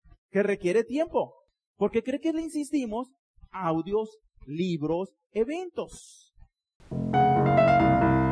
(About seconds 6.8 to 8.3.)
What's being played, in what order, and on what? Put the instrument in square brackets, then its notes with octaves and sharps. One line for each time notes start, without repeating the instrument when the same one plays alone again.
[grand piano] F1
C#3 F#5
F#1
F5
F#1 E5
F5
C2 F5
C2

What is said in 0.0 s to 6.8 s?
Que requiere tiempo. Porque cree que le insistimos audios, libros, eventos.